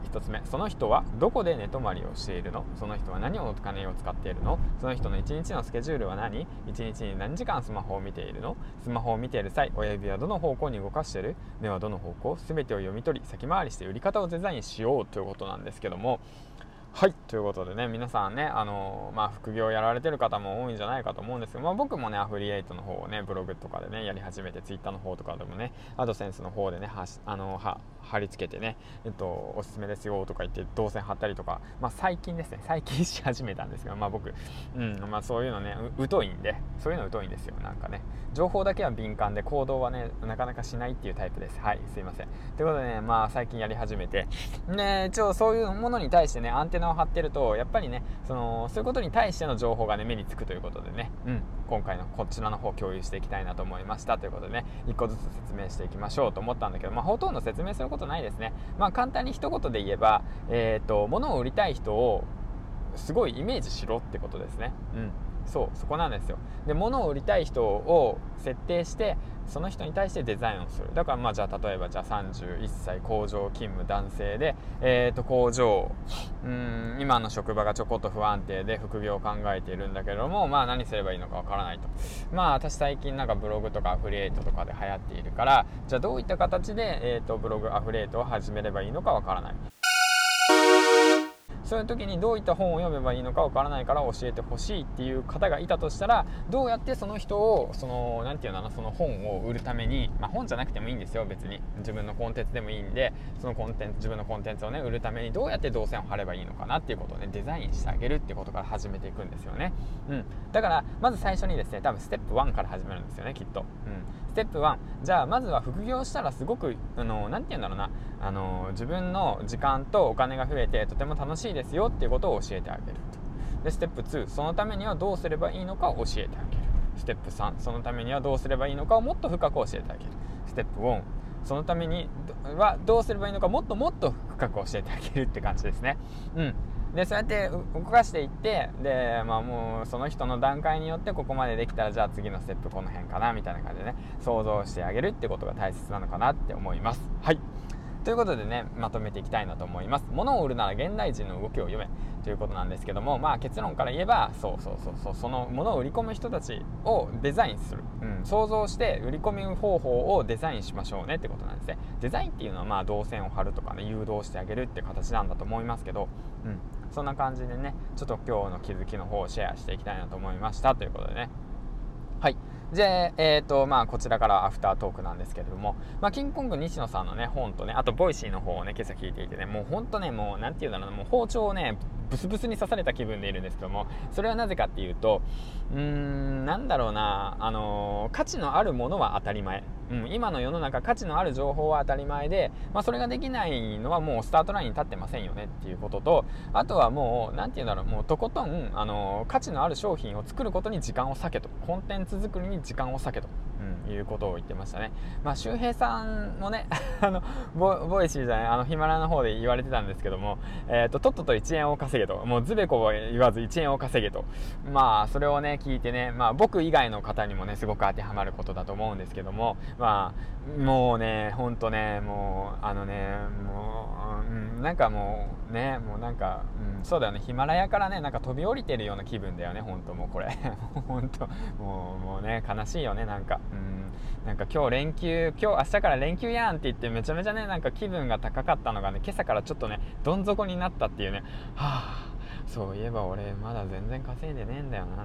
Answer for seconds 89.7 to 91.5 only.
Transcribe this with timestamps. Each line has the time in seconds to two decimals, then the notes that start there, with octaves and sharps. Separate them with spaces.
89.83 F#5 F6 F#6 D#7
90.49 D#4 F#4 A#4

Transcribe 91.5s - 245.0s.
そういう時にどういった本を読めばいいのかわからないから教えてほしいっていう方がいたとしたらどうやってその人をその何て言うのかなその本を売るためにまあ本じゃなくてもいいんですよ。別に。自分のコンテンツでもいいんでそのコンテンツ自分のコンテンツをね売るためにどうやって動線を張ればいいのかなっていうことをねデザインしてあげるっていうことから始めていくんですよね。うん。だからまず最初にですね多分ステップ1から始めるんですよねきっと。うん。ステップ1じゃあまずは副業したらすごくあの何て言うんだろうな。あの自分の時間とお金が増えてとても楽しいですよっていうことを教えてあげると。でステップ2そのためにはどうすればいいのかを教えてあげる。ステップ3そのためにはどうすればいいのかをもっと深く教えてあげる。ステップ4 そのためにはどうすればいいのかもっともっと深く教えてあげるって感じですね。うん。でそうやって動かしていってでまあもうその人の段階によってここまでできたらじゃあ次のステップこの辺かなみたいな感じでね想像してあげるってことが大切なのかなって思います。はい。ということでね、まとめていきたいなと思います。物を売るなら現代人の動きを読めということなんですけども、まあ結論から言えば、そうそうそうそう、その物を売り込む人たちをデザインする。うん、想像して売り込み方法をデザインしましょうねってことなんですね。デザインっていうのはまあ動線を張るとかね、誘導してあげるって形なんだと思いますけど、うん、そんな感じでね、ちょっと今日の気づきの方をシェアしていきたいなと思いましたということでね。はい。じゃあ、えっ、ー、と、まあ、こちらからアフタートークなんですけれども、まあ、キングコング西野さんのね、本とね、あと、 Voicy の方をね、今朝聞いていてね、もうほんとね、もう、なんて言うんだろうな、もう包丁をね、ブスブスに刺された気分でいるんですけども、それはなぜかっていうと、うーん、なんだろうな、あの、価値のあるものは当たり前。うん、今の世の中価値のある情報は当たり前で、まあ、それができないのはもうスタートラインに立ってませんよねっていうこととあとはもう何て言うんだろうもうとことんあの価値のある商品を作ることに時間を割けとコンテンツ作りに時間を割けと、うん、いうことを言ってましたね。まあ、周平さんもね、あの ボ、 Voicy じゃない、あの、ヒマラヤの方で言われてたんですけども、えっ、ー、と、とっとと1円を稼げと、もうつべこべ言わず1円を稼げと。まあ、それをね、聞いてね、まあ、僕以外の方にもね、すごく当てはまることだと思うんですけども、まあ、もうね、ほんとね、もう、あのね、もう、うん、なんかもう、ね、もうなんか、うん、そうだよね、ヒマラヤからね、なんか飛び降りてるような気分だよね、ほんともうこれ。ほんと、もう、もうね、悲しいよね、なんか。なんか今日連休、今日明日から連休やんって言ってめちゃめちゃね、なんか気分が高かったのがね、今朝からちょっとね、どん底になったっていうね、はぁ、そういえば俺まだ全然稼いでねえんだよな。